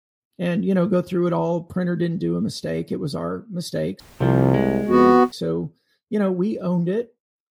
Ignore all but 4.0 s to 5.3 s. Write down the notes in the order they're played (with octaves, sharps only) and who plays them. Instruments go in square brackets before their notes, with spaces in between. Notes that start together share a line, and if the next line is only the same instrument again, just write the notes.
[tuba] C2 [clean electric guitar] C3 F3
[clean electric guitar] G#3
[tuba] F2 [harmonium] B3 F#4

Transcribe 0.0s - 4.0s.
And, you know, go through it all. Printer didn't do a mistake. It was our mistake.